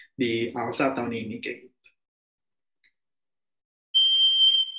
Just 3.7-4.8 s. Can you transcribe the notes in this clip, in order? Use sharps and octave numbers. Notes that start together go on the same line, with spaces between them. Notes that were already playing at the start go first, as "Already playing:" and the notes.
G7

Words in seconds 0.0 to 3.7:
di Alsa tahun ini kayak gitu.